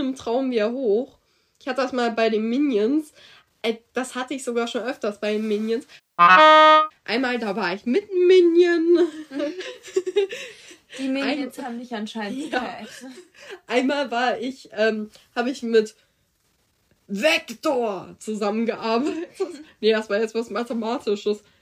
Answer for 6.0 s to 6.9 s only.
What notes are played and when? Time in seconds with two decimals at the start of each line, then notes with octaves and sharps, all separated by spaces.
6.19 F3
6.28 F#3
6.37 D#4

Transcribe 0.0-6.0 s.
einem Traum wieder hoch? Ich hatte das mal bei den Minions, äh, das hatte ich sogar schon öfters bei den Minions.